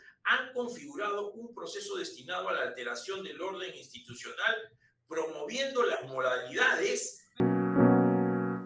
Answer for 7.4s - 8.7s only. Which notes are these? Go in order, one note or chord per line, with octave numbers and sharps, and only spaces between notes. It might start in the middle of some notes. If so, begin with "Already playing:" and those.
Already playing: B2 F#3 A#3 C#4
B2 F#3 A#3 C#4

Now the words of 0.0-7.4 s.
han configurado un proceso destinado a la alteración del orden institucional, promoviendo las modalidades